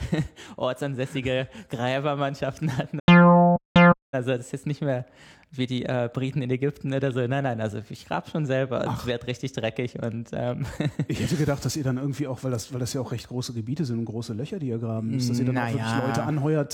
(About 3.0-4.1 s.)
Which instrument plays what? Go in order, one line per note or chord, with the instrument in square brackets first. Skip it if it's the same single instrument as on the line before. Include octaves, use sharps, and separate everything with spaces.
[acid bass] F3
F3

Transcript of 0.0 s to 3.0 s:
ortsansässige Gräbermannschaften hatten.